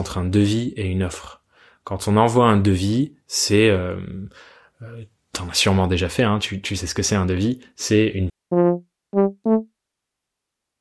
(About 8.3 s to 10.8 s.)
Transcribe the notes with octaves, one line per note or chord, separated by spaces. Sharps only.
F3
G3
A3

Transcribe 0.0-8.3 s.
entre un devis et une offre. Quand on envoie un devis, c'est euh, t'en as sûrement déjà fait, hein, tu, sais ce que c'est un devis, c'est une